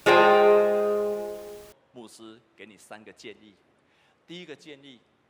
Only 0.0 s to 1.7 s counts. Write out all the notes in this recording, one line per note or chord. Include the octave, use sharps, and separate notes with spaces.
G#3 F4 G#4 C5 G5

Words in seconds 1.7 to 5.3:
牧师给你三个建议。第一个建议，